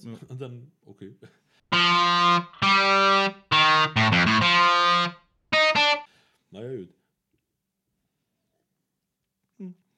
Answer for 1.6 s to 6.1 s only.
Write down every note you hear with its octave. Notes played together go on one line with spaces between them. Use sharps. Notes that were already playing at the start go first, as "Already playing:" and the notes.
F3
G3
D#3
A2
F2
A2
F3
D#4
D4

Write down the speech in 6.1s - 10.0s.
Naja, gut. Hm.